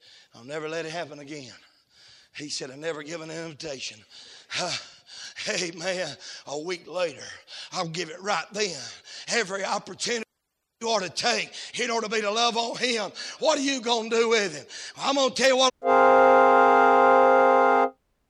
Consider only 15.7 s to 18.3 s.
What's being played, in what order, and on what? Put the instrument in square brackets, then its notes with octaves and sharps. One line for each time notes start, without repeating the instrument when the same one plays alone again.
[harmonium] C4 G#4 A#4 C5 F5